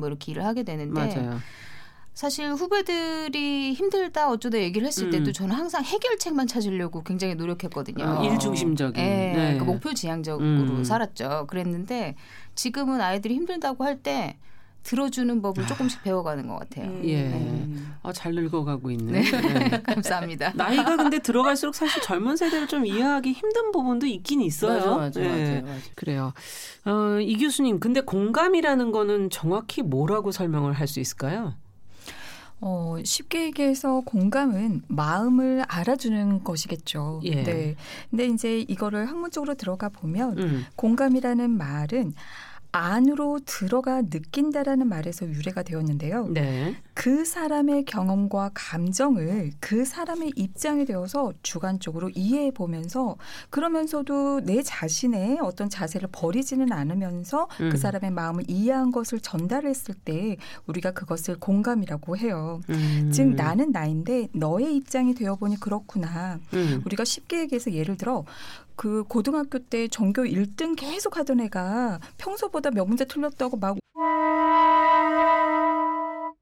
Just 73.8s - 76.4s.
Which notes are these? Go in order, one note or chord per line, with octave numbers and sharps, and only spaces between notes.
D#4 E5 B5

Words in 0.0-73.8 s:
뭐 이렇게 일을 하게 되는데 맞아요. 사실 후배들이 힘들다 어쩌다 얘기를 했을 음. 때도 저는 항상 해결책만 찾으려고 굉장히 노력했거든요. 어, 일중심적인. 네, 네. 그러니까 목표 지향적으로 음. 살았죠. 그랬는데 지금은 아이들이 힘들다고 할때 들어주는 법을 아. 조금씩 배워가는 것 같아요. 음. 예. 네. 아, 잘 늙어가고 있네. 네. 네. 감사합니다. 나이가 근데 들어갈수록 사실 젊은 세대를 좀 이해하기 힘든 부분도 있긴 있어요. 맞아, 맞아, 네. 맞아, 맞아. 그래요. 어, 이 교수님, 근데 공감이라는 거는 정확히 뭐라고 설명을 할수 있을까요? 어, 쉽게 얘기해서 공감은 마음을 알아주는 것이겠죠. 예. 네. 근데 이제 이거를 학문적으로 들어가 보면 음. 공감이라는 말은 안으로 들어가 느낀다라는 말에서 유래가 되었는데요. 네. 그 사람의 경험과 감정을 그 사람의 입장에 되어서 주관적으로 이해해 보면서 그러면서도 내 자신의 어떤 자세를 버리지는 않으면서 그 음. 그 사람의 마음을 이해한 것을 전달했을 때 우리가 그것을 공감이라고 해요. 음. 즉 나는 나인데 너의 입장이 되어 보니 그렇구나. 음. 우리가 쉽게 얘기해서 예를 들어 그 고등학교 때 전교 1등 계속 하던 애가 평소보다 몇 문제 틀렸다고 막